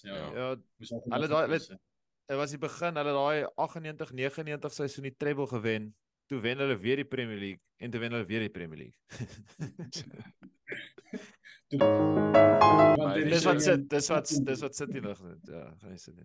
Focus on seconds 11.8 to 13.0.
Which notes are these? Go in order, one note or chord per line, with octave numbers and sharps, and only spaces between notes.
G#2 C#5
D#3
G#3
G#2 C#5 E5
G#2
G#5 C6
D#3
E5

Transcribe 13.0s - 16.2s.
want dis wat is sit dis wat dis wat sit hier lig net. Ja, gaan jy sit.